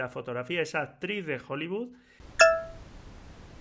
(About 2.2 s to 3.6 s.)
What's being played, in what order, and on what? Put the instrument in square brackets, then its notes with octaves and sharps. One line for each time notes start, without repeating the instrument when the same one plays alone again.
[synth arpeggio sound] E5 E6 F6 G#6 A6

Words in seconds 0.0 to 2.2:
la fotografía, esa actriz de Hollywood,